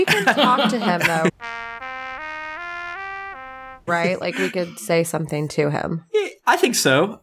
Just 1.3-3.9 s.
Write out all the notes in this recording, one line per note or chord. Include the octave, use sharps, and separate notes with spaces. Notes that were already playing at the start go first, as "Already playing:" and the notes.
A#3
C4
D#4
F4
G4
C4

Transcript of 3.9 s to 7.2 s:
right? Like we could say something to him. Yeah, I think so.